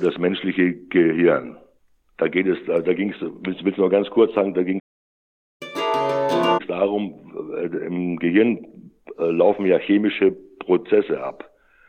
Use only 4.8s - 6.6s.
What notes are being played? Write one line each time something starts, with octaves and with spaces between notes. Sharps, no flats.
D5
D4 E4 G#4 A#4
C#3
A4
F3 A3 B3 C#4
D4 A#4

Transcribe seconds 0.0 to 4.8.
das menschliche Gehirn. Da geht es, da, ging es, willst, willst du noch ganz kurz sagen, da ging